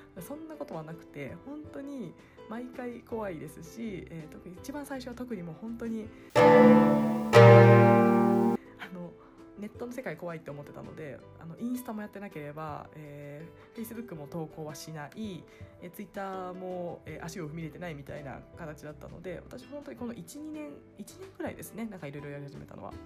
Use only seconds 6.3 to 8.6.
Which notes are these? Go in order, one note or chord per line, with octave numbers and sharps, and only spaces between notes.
D2 E3 D4
A#2 G3 A#3